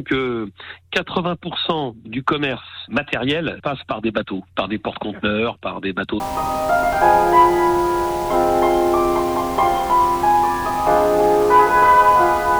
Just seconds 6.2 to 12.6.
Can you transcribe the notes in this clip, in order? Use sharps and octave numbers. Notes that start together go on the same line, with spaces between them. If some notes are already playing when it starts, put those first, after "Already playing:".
Already playing: G3 C4 D#4
D#5
F5
F5
G5
F3 G#3 B3 G#5
B5
G#3 C4 F4 C6
C6
D6
C6
C6
G3 C4 F4 C6
B5
G#5
D5
D#5
F3 G#3 D4 F4 C5
G#4
B4
G#4
B4
B4
B3 F4